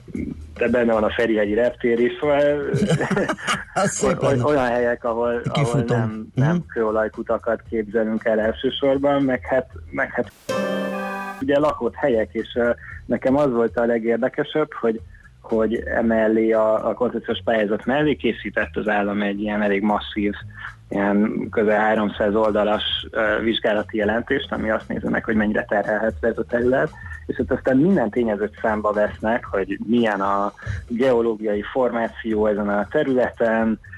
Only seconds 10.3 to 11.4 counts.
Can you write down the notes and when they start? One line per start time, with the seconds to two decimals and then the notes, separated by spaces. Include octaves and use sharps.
10.49 F#2 D#3 G3 C5 D5
10.92 B3 G4 G#5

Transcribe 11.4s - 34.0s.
ugye lakott helyek, és uh, nekem az volt a legérdekesebb, hogy hogy emellé a, a koncepciós pályázat mellé készített az állam egy ilyen elég masszív, ilyen közel 300 oldalas uh, vizsgálati jelentést, ami azt nézze meg, hogy mennyire terhelhető ez a terület, ott aztán minden tényezőt számba vesznek, hogy milyen a geológiai formáció ezen a területen,